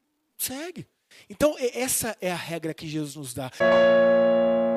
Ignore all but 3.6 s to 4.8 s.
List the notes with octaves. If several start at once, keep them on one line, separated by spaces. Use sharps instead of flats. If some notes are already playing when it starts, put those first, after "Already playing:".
Already playing: A#2 F3 A#3 C#5 E5
C#5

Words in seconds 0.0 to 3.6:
segue. Então, essa é a regra que Jesus nos dá.